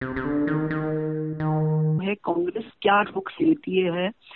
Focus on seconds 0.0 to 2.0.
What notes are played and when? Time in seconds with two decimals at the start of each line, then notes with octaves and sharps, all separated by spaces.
0.01 C3
0.16 C3
0.25 D3
0.47 D#3
0.71 D#3
1.40 D#3